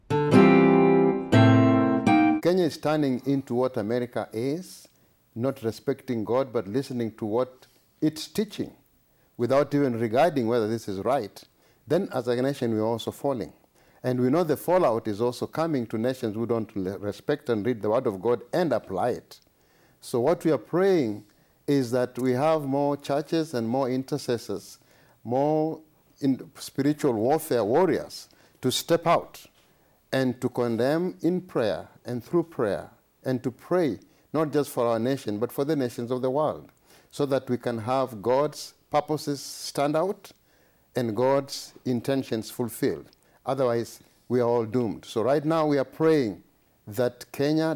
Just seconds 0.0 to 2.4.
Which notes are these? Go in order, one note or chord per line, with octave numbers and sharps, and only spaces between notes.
D3
E3 G3 C4 E4 F4 G4
A2 C3 C4 A#4 E5
A#3 D#4 G5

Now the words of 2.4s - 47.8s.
Kenya is turning into what America is, not respecting God but listening to what it's teaching without even regarding whether this is right, then as a nation we're also falling. And we know the fallout is also coming to nations who don't respect and read the Word of God and apply it. So, what we are praying is that we have more churches and more intercessors, more in spiritual warfare warriors to step out and to condemn in prayer and through prayer and to pray not just for our nation but for the nations of the world so that we can have God's purposes stand out and God's intentions fulfilled. Otherwise, we are all doomed. So, right now, we are praying that Kenya